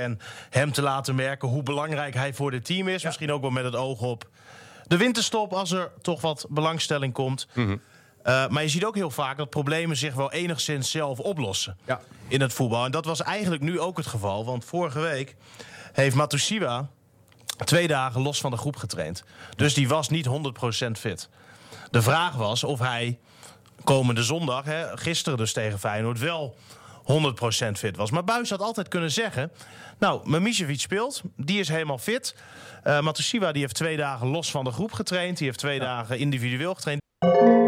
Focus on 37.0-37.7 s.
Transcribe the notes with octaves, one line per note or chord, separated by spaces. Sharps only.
F3 C5 F5
G#4 C5
A#3
A#4